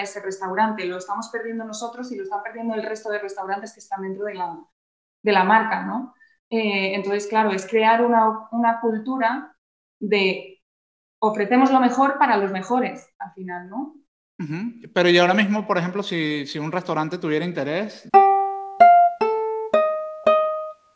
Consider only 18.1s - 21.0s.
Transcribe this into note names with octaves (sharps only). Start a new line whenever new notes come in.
G4
F5
A4
D#5
D#5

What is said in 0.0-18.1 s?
ese restaurante, lo estamos perdiendo nosotros y lo están perdiendo el resto de restaurantes que están dentro de la, de la marca, ¿no? Eh, entonces, claro, es crear una, una cultura de ofrecemos lo mejor para los mejores, al final, ¿no? Pero y ahora mismo, por ejemplo, si, si un restaurante tuviera interés